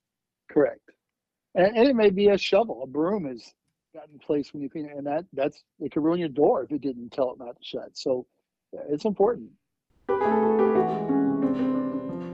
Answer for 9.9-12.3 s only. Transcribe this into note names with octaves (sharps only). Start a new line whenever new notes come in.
G4 B4
G#4
A3
A4
F#4 A4
G4 B4
E3 F#4
G#3
G#3 C#4
C3
C4 D4
C4 B4
D4
D4
F3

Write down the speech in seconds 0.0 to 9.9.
Correct. And, it may be a shovel, a broom is got in place when you clean it, and that that's it could ruin your door if it didn't tell it not to shut. So it's important.